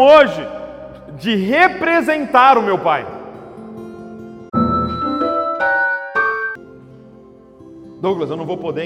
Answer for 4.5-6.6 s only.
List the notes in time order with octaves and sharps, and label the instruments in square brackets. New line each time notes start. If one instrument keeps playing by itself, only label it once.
[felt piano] E1 A#1 E2 [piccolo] E6
[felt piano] C4 D4
E4 B4 D5
[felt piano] C#5 G5 A#5 [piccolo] F#6
[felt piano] A4 C#6 D6 [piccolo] G6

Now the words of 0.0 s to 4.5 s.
hoje de representar o meu pai.